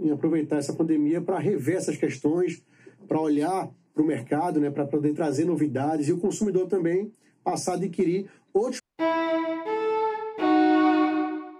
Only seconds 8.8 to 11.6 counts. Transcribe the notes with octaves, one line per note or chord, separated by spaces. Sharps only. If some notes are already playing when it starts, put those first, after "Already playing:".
E4
A4
D#4 F#4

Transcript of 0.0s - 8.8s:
em aproveitar essa pandemia para rever essas questões, para olhar para o mercado, né, para poder trazer novidades e o consumidor também passar a adquirir outros